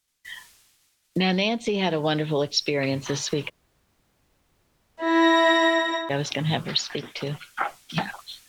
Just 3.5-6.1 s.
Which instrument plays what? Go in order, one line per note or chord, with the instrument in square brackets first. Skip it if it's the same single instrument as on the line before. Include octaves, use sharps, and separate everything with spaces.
[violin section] E4 A#6